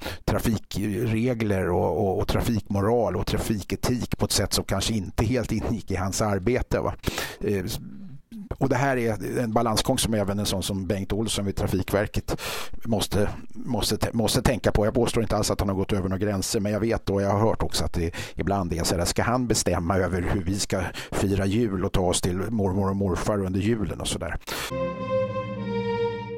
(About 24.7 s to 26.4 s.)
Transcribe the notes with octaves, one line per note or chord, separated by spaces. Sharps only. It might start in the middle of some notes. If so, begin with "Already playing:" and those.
Already playing: C#2 C3 F3 C4 C5
A#1 G#2 G3 C5
C5
A#4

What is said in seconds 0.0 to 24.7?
trafikregler och, och, och, trafikmoral och trafiketik på ett sätt som kanske inte helt ingick i hans arbete. Va? Eh, och det här är en balansgång som även en sån som Bengt Olsson vid Trafikverket måste, måste, måste tänka på. Jag påstår inte alls att han har gått över några gränser men jag vet och jag har hört också att det ibland är så här, ska han bestämma över hur vi ska fira jul och ta oss till mormor och morfar under julen och sådär.